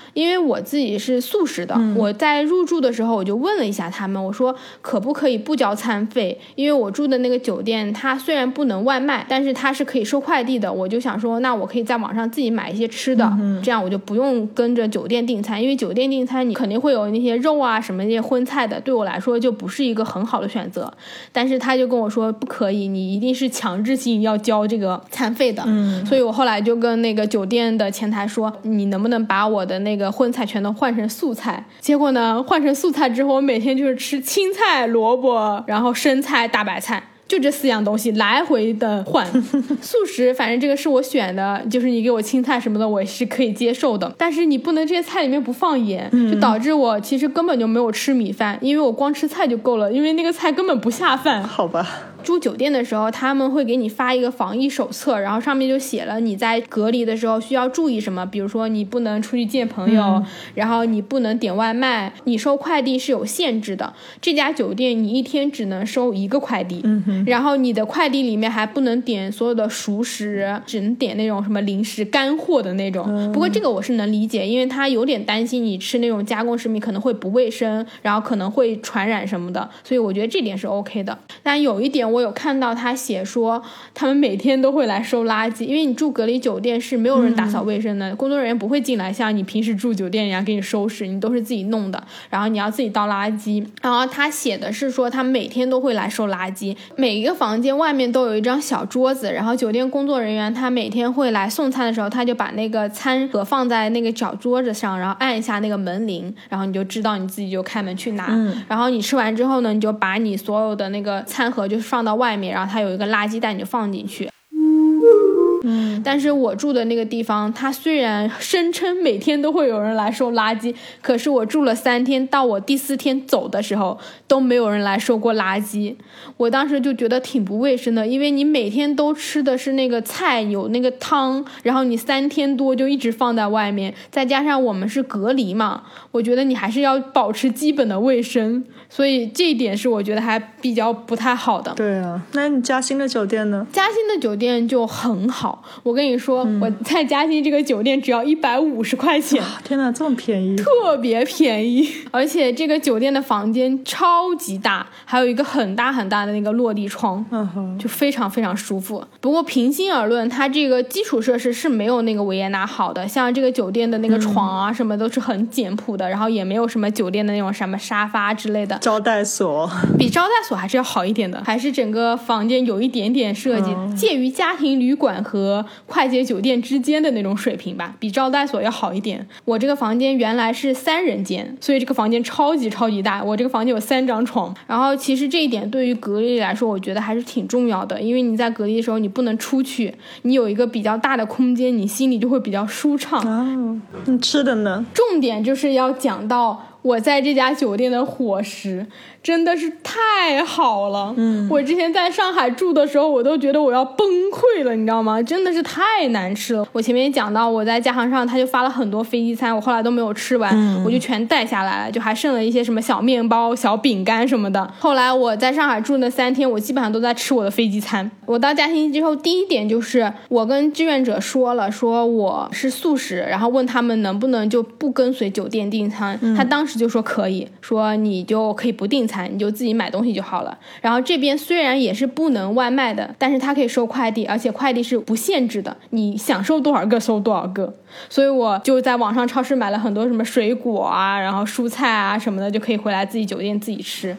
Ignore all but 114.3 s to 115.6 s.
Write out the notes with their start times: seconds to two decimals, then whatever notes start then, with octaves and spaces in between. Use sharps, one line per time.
114.53 D#4
115.01 A#4
115.12 G#4
115.23 G4
115.35 F4